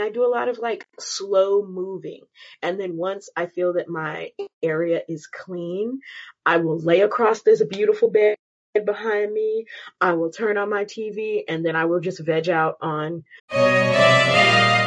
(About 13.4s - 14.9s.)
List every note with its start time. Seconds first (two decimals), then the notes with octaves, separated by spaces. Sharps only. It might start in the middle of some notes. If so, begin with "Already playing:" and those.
13.51 B2 G3 C#5 D#5
13.91 C3 F3 G#3 D5 E5
14.32 A#2 G3 D#5 F5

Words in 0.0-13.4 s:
I do a lot of like slow moving. And then once I feel that my area is clean, I will lay across this beautiful bed behind me. I will turn on my TV and then I will just veg out on,